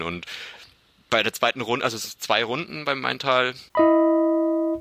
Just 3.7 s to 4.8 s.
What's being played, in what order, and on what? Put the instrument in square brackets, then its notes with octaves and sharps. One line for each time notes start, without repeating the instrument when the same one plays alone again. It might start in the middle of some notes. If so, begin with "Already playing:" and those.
[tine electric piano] E4 D#5 B5